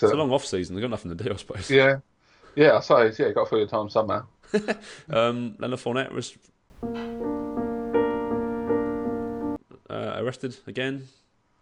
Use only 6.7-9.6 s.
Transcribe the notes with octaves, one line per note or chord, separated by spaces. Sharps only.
A#3
D4 A#4
A#3
D4 A#4
A#3
D4 A#4
A#3
D4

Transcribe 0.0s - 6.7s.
It's a long off season; they've got nothing to do, I suppose. yeah, yeah, I suppose. Yeah, got to fill your time somehow. Um, Leonard Fournette was